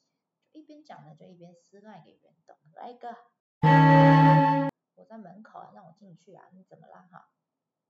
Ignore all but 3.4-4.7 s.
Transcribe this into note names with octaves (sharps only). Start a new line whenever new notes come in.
D#3 C#4 A5